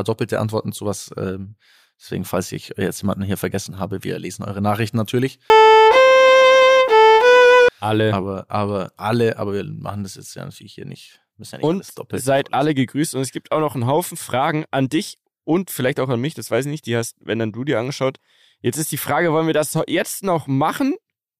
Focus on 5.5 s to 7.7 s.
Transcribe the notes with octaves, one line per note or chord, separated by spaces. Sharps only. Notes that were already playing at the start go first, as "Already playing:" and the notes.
Already playing: A4
C5
A4
B4